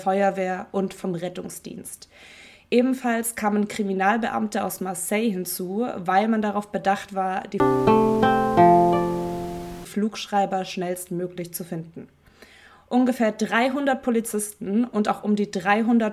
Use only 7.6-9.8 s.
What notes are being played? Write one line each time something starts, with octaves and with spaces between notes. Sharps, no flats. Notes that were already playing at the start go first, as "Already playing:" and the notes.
Already playing: C3 D4
A3
C4
F3
D5